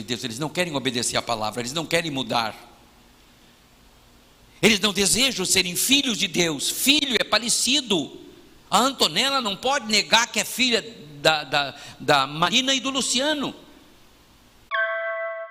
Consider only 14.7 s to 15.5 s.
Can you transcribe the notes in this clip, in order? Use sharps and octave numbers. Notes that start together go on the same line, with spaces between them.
E5 C#6 G6